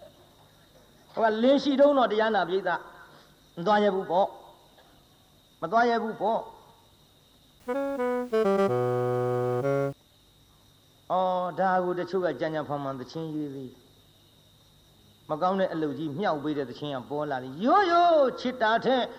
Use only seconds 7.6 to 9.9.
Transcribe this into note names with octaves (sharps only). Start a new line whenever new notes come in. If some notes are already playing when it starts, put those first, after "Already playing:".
B3
C#4
B3
A3
G3
G3
B2
C#3